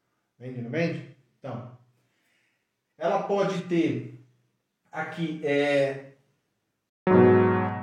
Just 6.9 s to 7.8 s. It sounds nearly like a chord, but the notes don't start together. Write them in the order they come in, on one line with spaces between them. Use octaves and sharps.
F#3 G#2 B2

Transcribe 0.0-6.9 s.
Vende, não vende? Então, ela pode ter aqui é,